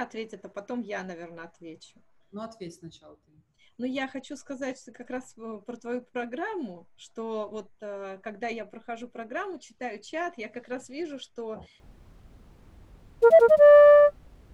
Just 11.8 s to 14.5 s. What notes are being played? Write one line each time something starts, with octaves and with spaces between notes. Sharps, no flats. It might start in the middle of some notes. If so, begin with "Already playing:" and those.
A#4
E5
A#4
D#5
D5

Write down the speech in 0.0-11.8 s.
ответит, а потом я, наверное, отвечу. Ну, ответь сначала ты. Но я хочу сказать что как раз про твою программу, что вот э, когда я прохожу программу, читаю чат, я как раз вижу, что